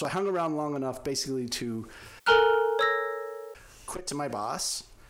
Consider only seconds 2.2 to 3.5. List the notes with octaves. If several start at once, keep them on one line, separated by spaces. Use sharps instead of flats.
A4 A#4 G#5 A#5 F6 F#6
C#5 E6 A#6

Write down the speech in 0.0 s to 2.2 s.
So I hung around long enough basically to